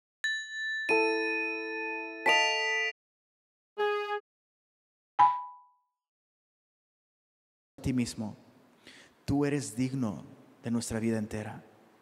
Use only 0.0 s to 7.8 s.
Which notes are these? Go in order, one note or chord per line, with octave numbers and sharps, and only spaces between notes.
A6
E4 A4 D#7
D#5 F5 A5 B6 D7 F7
G#4
G#5 B5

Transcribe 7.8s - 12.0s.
ti mismo. Tú eres digno de nuestra vida entera.